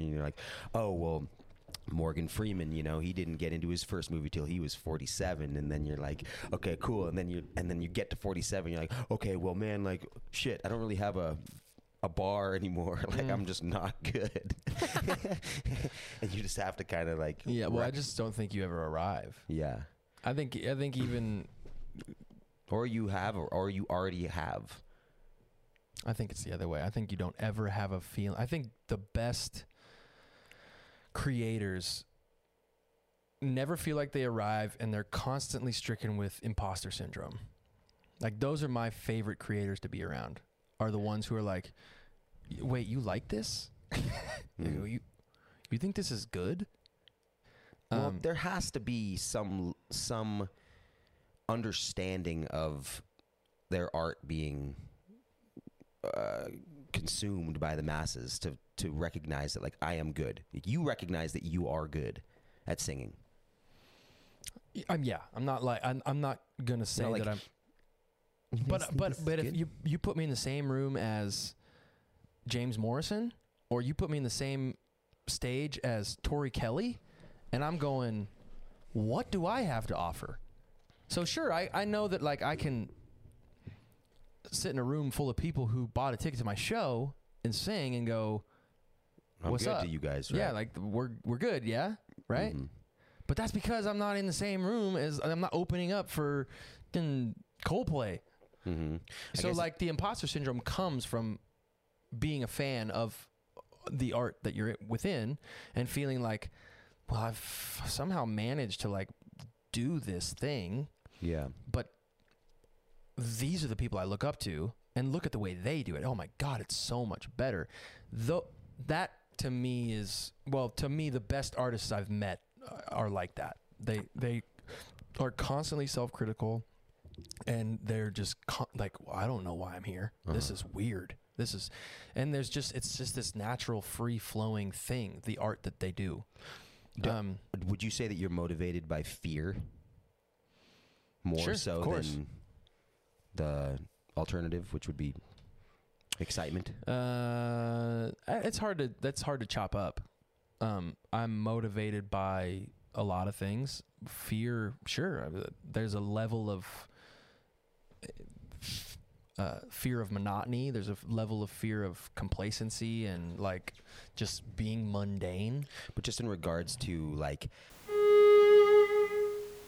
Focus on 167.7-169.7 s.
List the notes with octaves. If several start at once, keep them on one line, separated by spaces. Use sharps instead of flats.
G#4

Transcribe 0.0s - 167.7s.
and you're like, "Oh, well, Morgan Freeman, you know, he didn't get into his first movie till he was 47 and then you're like, okay, cool. And then you and then you get to 47, you're like, okay, well man, like shit, I don't really have a a bar anymore. Like Mm. I'm just not good. and you just have to kind of like Yeah, well, I just don't think you ever arrive. yeah. I think I think even Or you have or, or you already have. I think it's the other way. I think you don't ever have a feeling. I think the best creators never feel like they arrive and they're constantly stricken with imposter syndrome. Like those are my favorite creators to be around. Are the ones who are like, "Wait, you like this? you, you you think this is good?" Well, Um, there has to be some some understanding of their art being uh, consumed by the masses to to recognize that like I am good. You recognize that you are good at singing. I'm yeah. I'm not like I'm, I'm not gonna say like, that I'm. But but but if good. you you put me in the same room as James Morrison, or you put me in the same stage as Tori Kelly, and I'm going, what do I have to offer? So sure, I I know that like I can sit in a room full of people who bought a ticket to my show and sing and go, I'm what's good up? to you guys, right? yeah, like we're we're good, yeah, right. Mhm. But that's because I'm not in the same room as I'm not opening up for Coldplay. Mhm. So like the imposter syndrome comes from being a fan of the art that you're within and feeling like, well, I've somehow managed to like do this thing, yeah, but these are the people I look up to and look at the way they do it. Oh my god, it's so much better. Though that to me is well, to me the best artists I've met are like that. They they are constantly self-critical and they're just con- like well, I don't know why I'm here. This is weird. This is and there's just it's just this natural free flowing thing, the art that they do. Um Would you say that you're motivated by fear more Sure, so course. than the alternative, which would be excitement? Uh, it's hard to that's hard to chop up. Um, I'm motivated by a lot of things. Fear, sure. There's a level of uh, fear of monotony. There's a level of fear of complacency and like just being mundane. But just in regards to like,